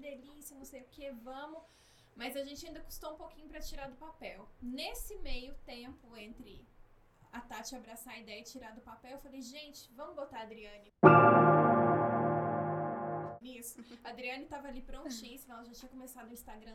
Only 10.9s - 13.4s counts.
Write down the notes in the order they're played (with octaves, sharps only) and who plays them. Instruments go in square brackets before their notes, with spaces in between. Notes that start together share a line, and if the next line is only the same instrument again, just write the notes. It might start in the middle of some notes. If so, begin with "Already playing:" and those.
[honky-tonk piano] G#1 D#2 A#2 D6 F6 E7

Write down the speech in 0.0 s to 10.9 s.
delícia, não sei o que, vamos. Mas a gente ainda custou um pouquinho pra tirar do papel. Nesse meio tempo entre a Tati abraçar a ideia e tirar do papel, eu falei, gente, vamos botar a Adriane